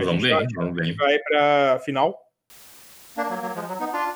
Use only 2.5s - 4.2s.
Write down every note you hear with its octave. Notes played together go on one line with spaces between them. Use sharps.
A#3 D4
F#3 A#3
F#3 A#3
F3 G#3
F#3
B3 D#4
D4 F4